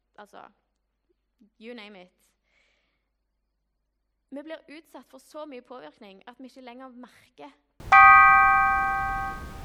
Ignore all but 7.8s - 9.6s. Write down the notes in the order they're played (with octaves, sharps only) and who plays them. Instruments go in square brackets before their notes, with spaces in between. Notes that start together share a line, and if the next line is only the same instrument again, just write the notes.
[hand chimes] G5 C#6 D#6 G6 B6 D7